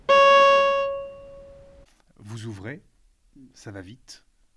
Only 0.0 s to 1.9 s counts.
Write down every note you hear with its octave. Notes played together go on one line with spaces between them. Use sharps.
C#5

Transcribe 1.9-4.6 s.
vous ouvrez, ça va vite,